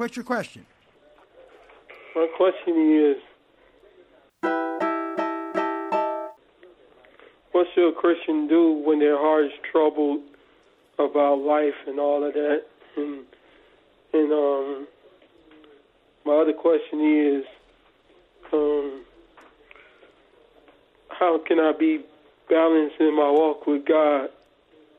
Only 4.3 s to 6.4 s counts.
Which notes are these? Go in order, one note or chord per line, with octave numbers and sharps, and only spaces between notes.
E4 G4 B4 E5
E4 G4 D#5 A5
E4 G4 D#5 A5
E4 G4 D#5 A5
E4 G4 D#5 A5